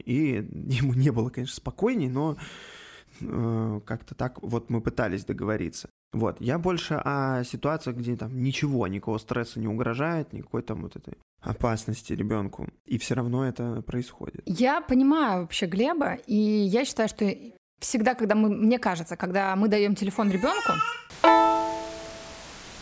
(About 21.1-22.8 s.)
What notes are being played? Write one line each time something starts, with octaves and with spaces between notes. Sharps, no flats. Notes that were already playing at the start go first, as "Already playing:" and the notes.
E4 A4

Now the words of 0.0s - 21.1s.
И ему не было, конечно, спокойней, но как-то так вот мы пытались договориться. Вот, я больше о ситуациях, где там ничего, никакого стресса не угрожает, никакой там вот этой опасности ребенку. И все равно это происходит. Я понимаю вообще Глеба, и я считаю, что всегда, когда мы, мне кажется, когда мы даем телефон ребенку,